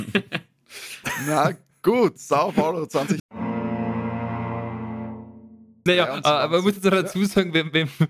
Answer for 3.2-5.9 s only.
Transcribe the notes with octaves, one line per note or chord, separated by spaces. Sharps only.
F2 A#2 A3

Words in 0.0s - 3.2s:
Na gut, Sao Paulo 2023.